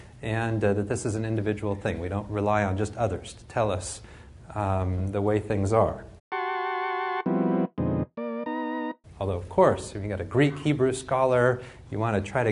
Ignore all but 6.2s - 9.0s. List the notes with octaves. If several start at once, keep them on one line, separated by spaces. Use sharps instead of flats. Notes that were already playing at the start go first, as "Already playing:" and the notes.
F#4 G4 F#5 A5 C6 C#6
F3 G3 B3 C4 E4 F#4
F2 B2 D3 G#3 C4 D#4
A#3 D5
B3 D#4 A#5